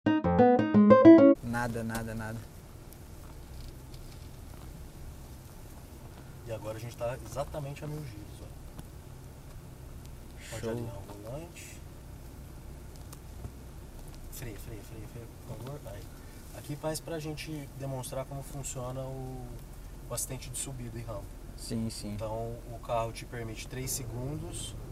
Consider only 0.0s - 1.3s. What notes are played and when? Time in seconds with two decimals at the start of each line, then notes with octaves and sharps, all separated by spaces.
0.06 D#4
0.24 F2
0.39 B3
0.59 D#4
0.74 G#3
0.90 C5
1.05 E4
1.18 C#4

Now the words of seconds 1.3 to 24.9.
Nada, nada, nada. E agora a gente tá exatamente a mil giros, ó. Pode Show. alinhar o volante. Freia, freia, freia, freia, por favor. Aí. Aqui faz pra gente demonstrar como funciona o, o assistente de subida e rampa. Sim, sim. Então o carro te permite 3 segundos,